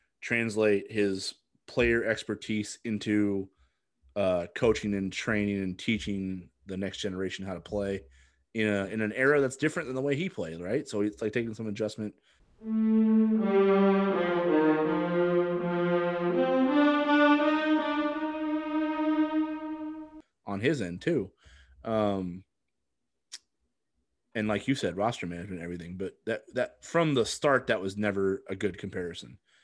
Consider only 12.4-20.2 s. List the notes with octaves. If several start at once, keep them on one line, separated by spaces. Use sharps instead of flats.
A3
G3
F3
D#3
F3
F3
C4
D4
D4
D#4
D4
D#4